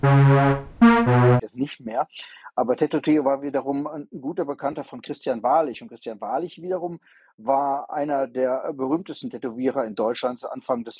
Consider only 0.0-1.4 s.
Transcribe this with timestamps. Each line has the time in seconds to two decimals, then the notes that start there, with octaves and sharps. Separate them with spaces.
0.03 C#3
0.81 A#3
1.06 B2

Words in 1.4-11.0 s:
jetzt nicht mehr. Aber Teto Theo war wiederum ein guter Bekannter von Christian Wahrlich. Und Christian Wahrlich wiederum war einer der berühmtesten Tätowierer in Deutschland Anfang des